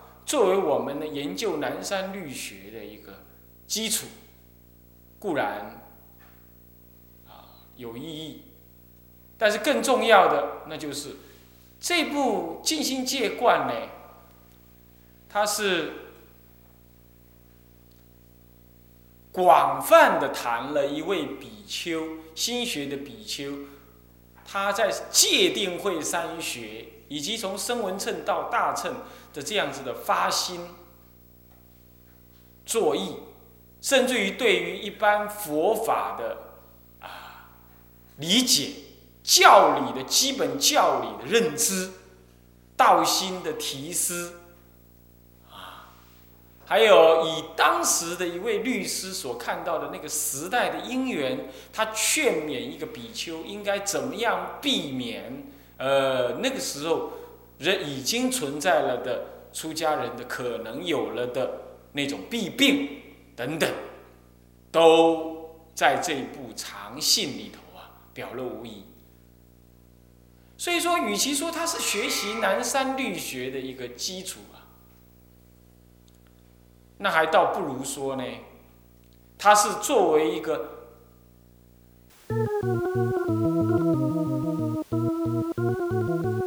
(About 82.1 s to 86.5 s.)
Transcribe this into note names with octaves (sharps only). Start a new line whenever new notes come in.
A#2 A4
G#4
A#2 F#4
F4
F#4
A#2
F4
A2 E4
E3
A2
F4
E3 E4
C3 D#4
E3
C3
E3
A#2
A#2 E4
A#2
A#2 F4
F#4
F4
A2 F#4
F4
E3
A2 F#4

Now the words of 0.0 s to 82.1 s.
作为我们的研究南山律学的一个基础，固然啊有意义，但是更重要的那就是这部进行戒观呢，它是。广泛的谈了一位比丘新学的比丘，他在戒定慧三学以及从声闻乘到大乘的这样子的发心作意，甚至于对于一般佛法的啊理解、教理的基本教理的认知、道心的提思，还有以当时的一位律师所看到的那个时代的因缘，他劝勉一个比丘应该怎么样避免，呃，那个时候人已经存在了的出家人的可能有了的那种弊病等等，都在这一部长信里头啊表露无遗。所以说，与其说他是学习南山律学的一个基础。那还倒不如说呢，他是作为一个